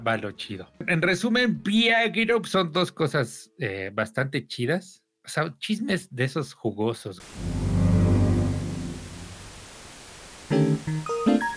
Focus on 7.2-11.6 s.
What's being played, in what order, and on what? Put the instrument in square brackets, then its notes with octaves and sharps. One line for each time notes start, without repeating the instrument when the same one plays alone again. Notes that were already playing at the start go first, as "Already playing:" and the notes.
[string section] G1 F2
[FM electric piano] D3 D#3 A3 C#4 G4
D#3
A#4 D#6
A3 A#3 C4 D4 F4
A#5 G#6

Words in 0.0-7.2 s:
va lo chido. En resumen, Viejitos son dos cosas eh, bastante chidas. O sea, chismes de esos jugosos,